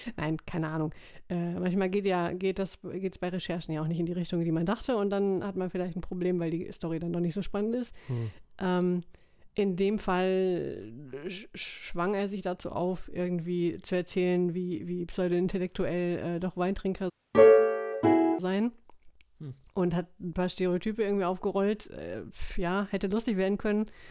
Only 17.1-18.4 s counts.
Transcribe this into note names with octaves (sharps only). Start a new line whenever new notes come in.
G4 A4 C#5 F5
E4 F#4 G#4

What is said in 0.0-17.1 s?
Nein, keine Ahnung. Äh, manchmal geht ja, geht das, geht's bei Recherchen ja auch nicht in die Richtung, die man dachte und dann hat man vielleicht ein Problem, weil die Story dann doch nicht so spannend ist. Hm. Ähm, in dem Fall sch schwang er sich dazu auf, irgendwie zu erzählen, wie, wie pseudo-intellektuell äh, doch Weintrinker